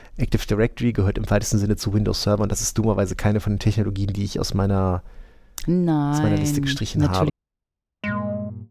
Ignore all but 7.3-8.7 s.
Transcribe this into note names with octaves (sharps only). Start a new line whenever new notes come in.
G2 A#2 G#3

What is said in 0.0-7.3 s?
Active Directory, gehört im weitesten Sinne zu Windows Server und das ist dummerweise keine von den Technologien, die ich aus meiner, Nein, aus meiner Liste gestrichen natürlich habe.